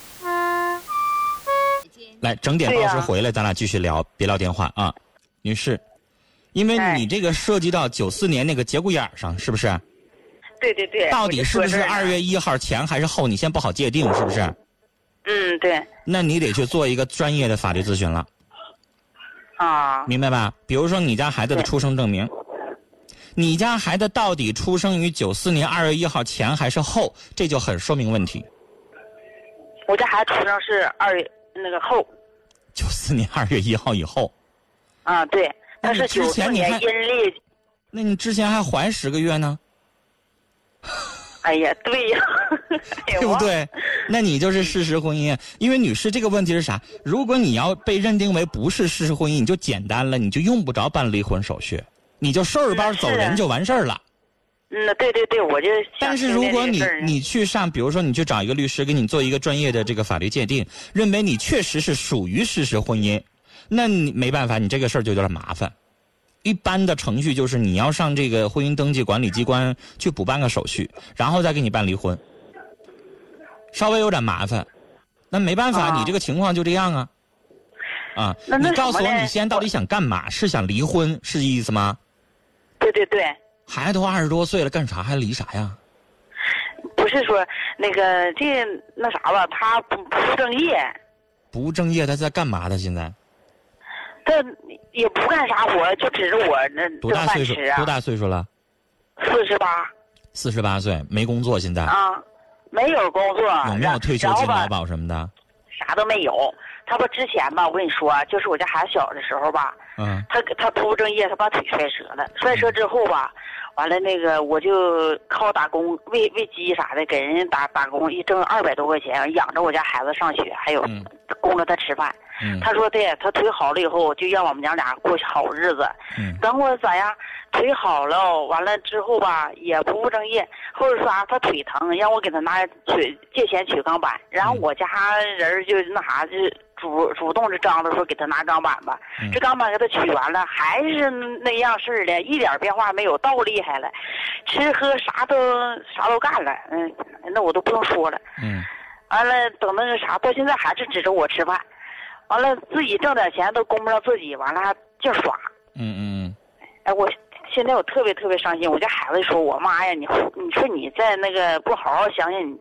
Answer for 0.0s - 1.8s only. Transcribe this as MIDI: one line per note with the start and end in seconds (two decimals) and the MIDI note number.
0.23 0.75 65
0.90 1.34 86
1.48 1.75 73